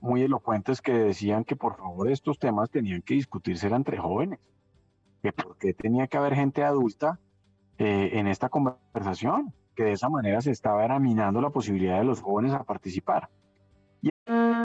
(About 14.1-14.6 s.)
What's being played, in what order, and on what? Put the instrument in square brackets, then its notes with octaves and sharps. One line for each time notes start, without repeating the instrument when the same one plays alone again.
[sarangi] A#3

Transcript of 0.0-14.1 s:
muy elocuentes que decían que por favor estos temas tenían que discutirse entre jóvenes, que por qué tenía que haber gente adulta eh, en esta conversación, que de esa manera se estaba minando la posibilidad de los jóvenes a participar. Y